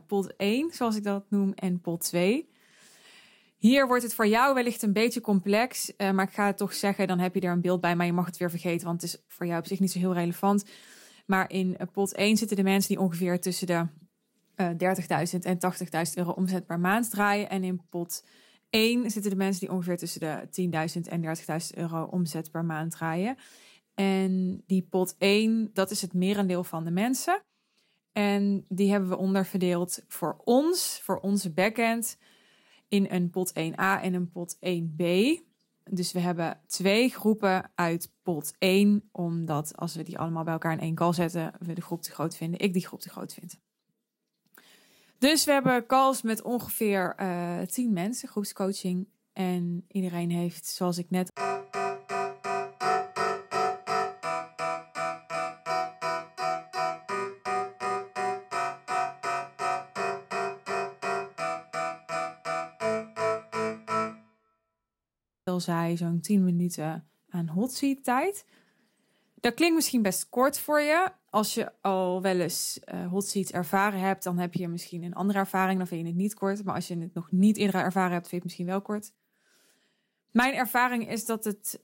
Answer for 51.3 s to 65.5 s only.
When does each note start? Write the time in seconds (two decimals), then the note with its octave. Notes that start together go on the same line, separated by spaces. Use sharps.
51.37 C#3 G3 B3
51.74 C#3 G3 B3
52.09 C#3 G3 B3
52.44 C#3 G3 B3
52.81 G2 D3 F#3 B3 F#4
53.16 G2 D3 F#3 B3 F#4
53.52 G2 D3 F#3 B3 F#4
53.87 G2 D3 F#3 B3 F#4
54.23 E3 B3 D4
54.59 E3 B3 D4
54.95 E3 B3 D4
55.30 E3 B3 D4
55.66 E3 B3 F#4
56.02 E3 B3 F#4
56.38 E3 B3 F#4
56.73 E3 B3 F#4
57.09 B2 G3 B3
57.46 B2 G3 B3
57.81 B2 G3 B3
58.16 B2 G3 B3
58.52 C#3 F#3 B3 D4
58.88 C#3 F#3 B3 D4
59.23 C#3 F#3 B3 D4
59.59 C#3 F#3 B3 D4
59.96 F#2 C#3 G3 C#4
60.31 F#2 C#3 G3 C#4
60.67 F#2 C#3 G3 C#4
61.02 F#2 C#3 G3 C#4
61.38 E3 B3 D4
61.73 E3 B3 D4
62.09 E3 B3 D4
62.45 E3 B3 D4
62.80 A2 E3 A3
63.17 A2 E3 A3
63.53 A2 E3 A3
63.88 A2 E3 A3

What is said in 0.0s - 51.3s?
pot 1, zoals ik dat noem, en pot 2. Hier wordt het voor jou wellicht een beetje complex, uh, maar ik ga het toch zeggen, dan heb je er een beeld bij, maar je mag het weer vergeten, want het is voor jou op zich niet zo heel relevant. Maar in pot 1 zitten de mensen die ongeveer tussen de uh, eh, 30.000 en 80.000 euro omzet per maand draaien. En in pot 1 zitten de mensen die ongeveer tussen de 10.000 en 30.000 euro omzet per maand draaien. En die pot 1, dat is het merendeel van de mensen. En die hebben we onderverdeeld voor ons, voor onze backend, in een pot 1a en een pot 1b. Dus we hebben twee groepen uit pot 1, omdat als we die allemaal bij elkaar in één call zetten, we de groep te groot vinden. Ik die groep te groot vind. Dus we hebben calls met ongeveer eh, 10 mensen, groepscoaching. En iedereen heeft, zoals ik net